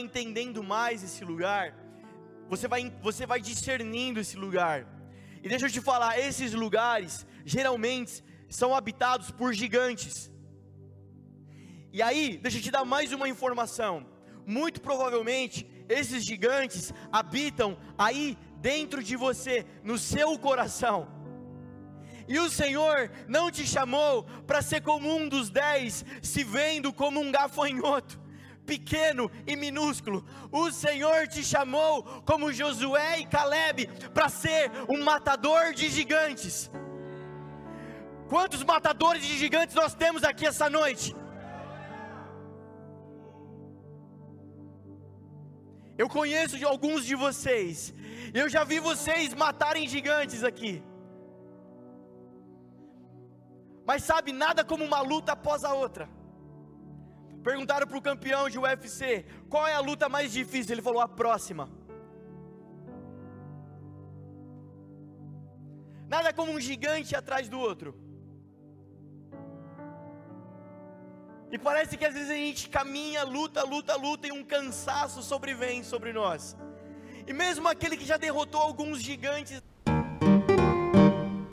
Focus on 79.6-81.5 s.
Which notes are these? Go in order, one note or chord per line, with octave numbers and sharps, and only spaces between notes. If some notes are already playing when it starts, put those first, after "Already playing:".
D#2
D#3 G3
G4
D#2 F4
D#3 G3